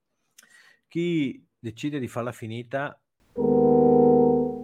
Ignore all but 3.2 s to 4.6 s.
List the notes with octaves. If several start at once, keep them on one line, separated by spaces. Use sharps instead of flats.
D#2 G#3 B3 G4 A4 A#4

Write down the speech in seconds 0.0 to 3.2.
Chi decide di farla finita